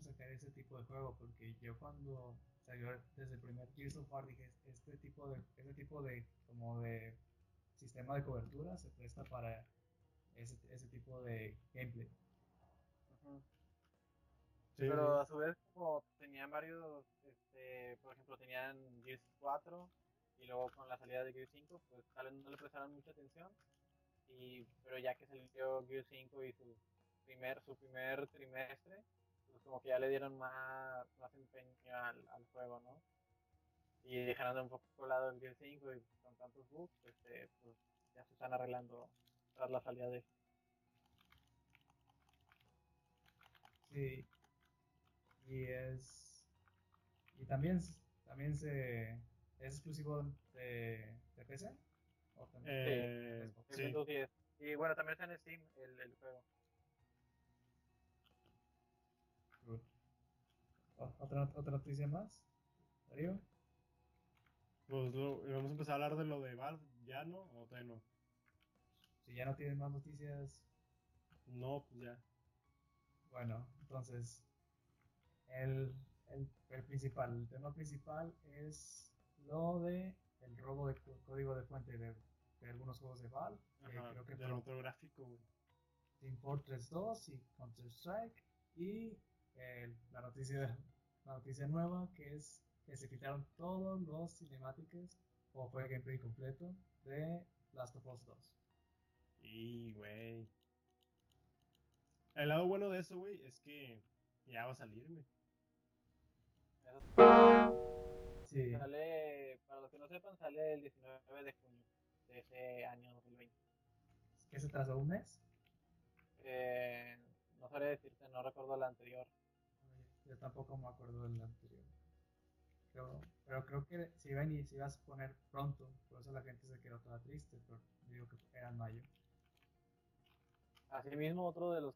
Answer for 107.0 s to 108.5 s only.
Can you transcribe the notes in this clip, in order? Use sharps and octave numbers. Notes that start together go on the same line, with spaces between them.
G#3 A#3 F#4 A#4 D#5 F#5 A5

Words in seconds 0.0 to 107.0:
en sacar ese tipo de juego, porque yo cuando salió desde el primer Gears of War dije, este tipo de, este tipo de, como de sistema de cobertura se presta para ese, ese tipo de gameplay. Sí, Pero a su vez, como tenían varios, este, por ejemplo, tenían Gears 4 y luego con la salida de Gears 5, pues tal vez no le prestaron mucha atención. Y, pero ya que salió Gears 5 y su primer, su primer trimestre, pues como que ya le dieron más, más empeño al, al juego, ¿no? Y dejaron de un poco lado el Gears 5 y con tantos bugs, este, pues ya se están arreglando tras la salida de Sí. Y es. Y también, también se. ¿Es exclusivo de, de PC? ¿O también? Eh, sí. Windows 10. Y bueno, también está en Steam el, el juego. ¿Otra, otra noticia más? Darío. Pues lo, vamos a empezar a hablar de lo de Valve, ¿ya no? ¿O todavía no? Si ya no tienen más noticias. No, pues ya. Bueno, entonces. El, el, el principal, el tema principal es lo de el robo de código de fuente de, de algunos juegos de Valve. Ajá, creo que del motor gráfico, güey. Team Fortress 2 y Counter Strike. Y el, la noticia la noticia nueva que es que se quitaron todos los cinemáticos o fue gameplay completo de Last of Us 2. Y, güey. El lado bueno de eso, güey, es que ya va a salir, güey. Eso